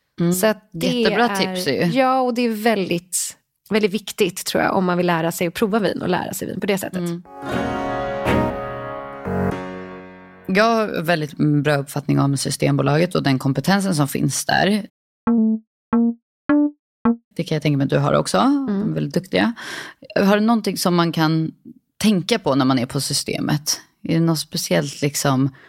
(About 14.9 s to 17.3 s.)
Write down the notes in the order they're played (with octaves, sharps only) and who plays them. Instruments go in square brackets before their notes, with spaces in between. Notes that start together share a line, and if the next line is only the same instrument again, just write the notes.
[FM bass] A#3
A3
A#3
D4
A#3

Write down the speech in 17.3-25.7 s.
Det kan jag tänka mig att du har också. De är väldigt duktiga. Har du någonting som man kan tänka på när man är på systemet? Är det något speciellt liksom